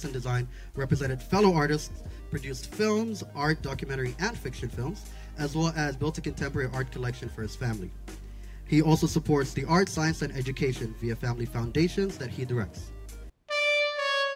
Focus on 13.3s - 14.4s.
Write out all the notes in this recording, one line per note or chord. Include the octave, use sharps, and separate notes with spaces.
D5
C#5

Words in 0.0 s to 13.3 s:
and design, represented fellow artists, produced films, art, documentary, and fiction films, as well as built a contemporary art collection for his family. He also supports the art, science, and education via family foundations that he directs.